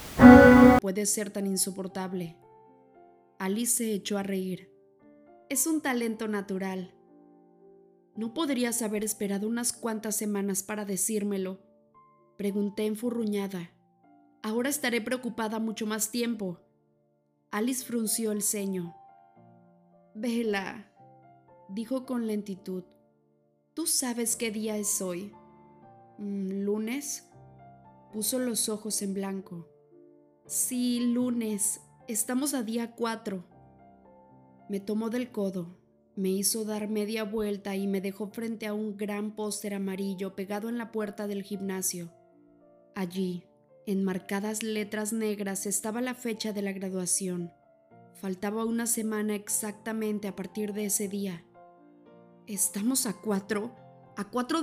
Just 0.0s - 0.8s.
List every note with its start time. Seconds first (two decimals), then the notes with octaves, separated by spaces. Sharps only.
0.18 D2 C3 B3 C#4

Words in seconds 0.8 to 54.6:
puede ser tan insoportable. Alice se echó a reír. Es un talento natural. ¿No podrías haber esperado unas cuantas semanas para decírmelo? Pregunté enfurruñada. Ahora estaré preocupada mucho más tiempo. Alice frunció el ceño. Vela, dijo con lentitud. ¿Tú sabes qué día es hoy? Mm, ¿Lunes? Puso los ojos en blanco. Sí, lunes. Estamos a día cuatro. Me tomó del codo, me hizo dar media vuelta y me dejó frente a un gran póster amarillo pegado en la puerta del gimnasio. Allí, en marcadas letras negras, estaba la fecha de la graduación. Faltaba una semana exactamente a partir de ese día. ¿Estamos a cuatro? ¿A cuatro